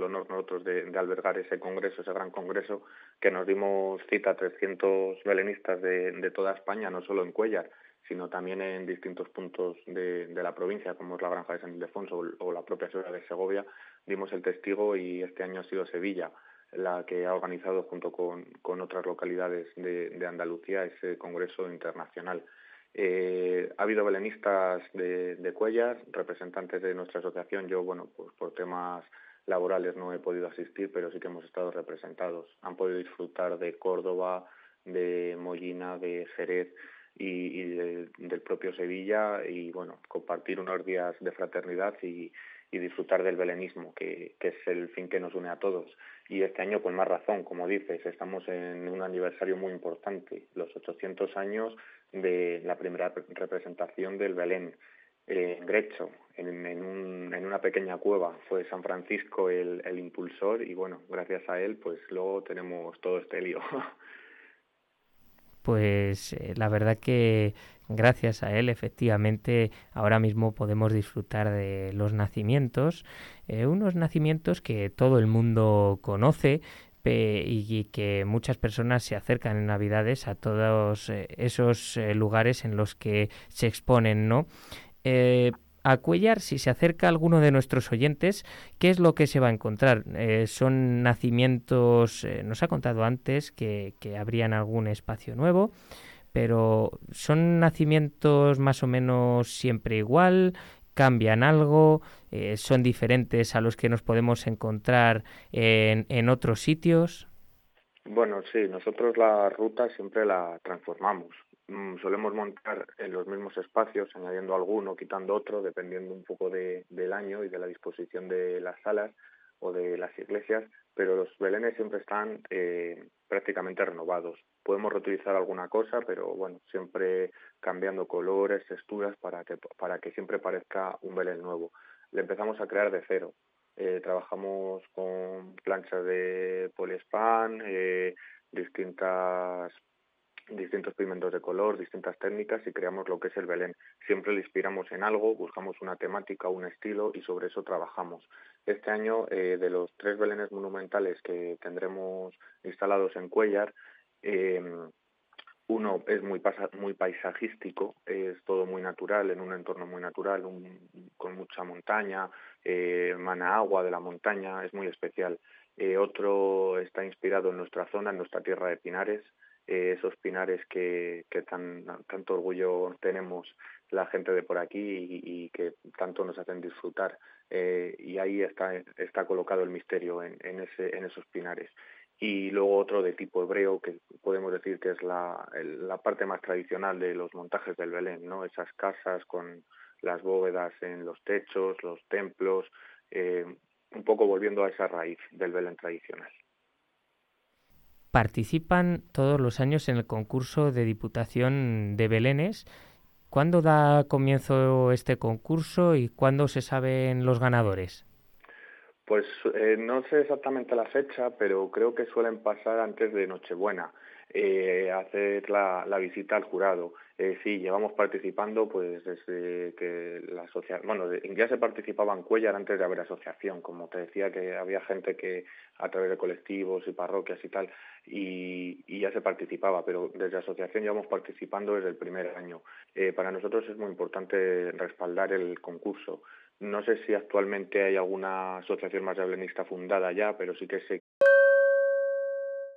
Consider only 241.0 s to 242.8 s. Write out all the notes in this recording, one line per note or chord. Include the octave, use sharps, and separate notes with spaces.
C#5 G6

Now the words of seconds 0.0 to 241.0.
honor nosotros de, albergar ese congreso, ese gran congreso, que nos dimos cita a 300 belenistas de, toda España, no solo en Cuellar, sino también en distintos puntos de, la provincia, como es la Granja de San Ildefonso o, o la propia ciudad de Segovia, dimos el testigo y este año ha sido Sevilla la que ha organizado junto con, con otras localidades de, de, Andalucía ese congreso internacional. Eh, ha habido belenistas de, de Cuellas, representantes de nuestra asociación. Yo, bueno, pues por temas laborales no he podido asistir, pero sí que hemos estado representados. Han podido disfrutar de Córdoba, de Mollina, de Jerez y, del propio Sevilla y, bueno, compartir unos días de fraternidad y, y disfrutar del belenismo, que, que, es el fin que nos une a todos. Y este año con más razón, como dices, estamos en un aniversario muy importante, los 800 años de la primera representación del Belén en Grecho, en, en, un, en, una pequeña cueva. Fue San Francisco el, el impulsor y bueno, gracias a él pues luego tenemos todo este lío. Pues eh, la verdad que gracias a él efectivamente ahora mismo podemos disfrutar de los nacimientos, eh, unos nacimientos que todo el mundo conoce, y que muchas personas se acercan en Navidades a todos eh, esos lugares en los que se exponen, ¿no? a Cuellar, si se acerca alguno de nuestros oyentes, ¿qué es lo que se va a encontrar? son nacimientos, nos ha contado antes que, que habrían algún espacio nuevo, pero ¿son nacimientos más o menos siempre igual? ¿Cambian algo? Eh, ¿Son diferentes a los que nos podemos encontrar en, en otros sitios? Bueno, sí, nosotros la ruta siempre la transformamos. Mm, solemos montar en los mismos espacios, añadiendo alguno, quitando otro, dependiendo un poco de, del año y de la disposición de las salas o de las iglesias, pero los belenes siempre están eh, prácticamente renovados. Podemos reutilizar alguna cosa, pero bueno, siempre cambiando colores, texturas para que, para que siempre parezca un belén nuevo. Le empezamos a crear de cero. Eh, trabajamos con planchas de poliespan, eh, distintas distintos pigmentos de color, distintas técnicas y creamos lo que es el Belén. Siempre le inspiramos en algo, buscamos una temática, un estilo y sobre eso trabajamos. Este año, eh, de los tres Belenes monumentales que tendremos instalados en Cuellar, eh, uno es muy, paisajístico, es todo muy natural, en un entorno muy natural, con mucha montaña, eh, mana agua de la montaña, es muy especial. Eh, otro está inspirado en nuestra zona, en nuestra tierra de Pinares, esos pinares que, que tan, tanto orgullo tenemos la gente de por aquí y, que tanto nos hacen disfrutar. Eh, y ahí está, está colocado el misterio en, en, ese, en esos pinares. Y luego otro de tipo hebreo, que podemos decir que es la, la parte más tradicional de los montajes del Belén, ¿no? Esas casas con las bóvedas en los techos, los templos, eh, un poco volviendo a esa raíz del Belén tradicional participan todos los años en el concurso de Diputación de Belénes. ¿Cuándo da comienzo este concurso y cuándo se saben los ganadores? Pues eh, no sé exactamente la fecha, pero creo que suelen pasar antes de Nochebuena eh, hacer la, la, visita al jurado. Eh, sí, llevamos participando pues desde que la asociación, bueno, ya se participaba en Cuellar antes de haber asociación, como te decía que había gente que a través de colectivos y parroquias y tal, y, ya se participaba, pero desde asociación llevamos participando desde el primer año. Eh, para nosotros es muy importante respaldar el concurso. No sé si actualmente hay alguna asociación más blenista fundada ya, pero sí que sé